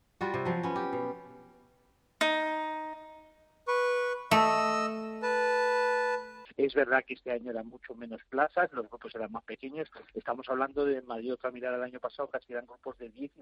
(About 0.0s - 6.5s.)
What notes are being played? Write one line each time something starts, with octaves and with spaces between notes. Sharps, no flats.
G3 F4 F#4
C3
F3 F#3
B3 C#4
G4
B2
D#4
B4 C#6
A3 D#5 E6
B4 A5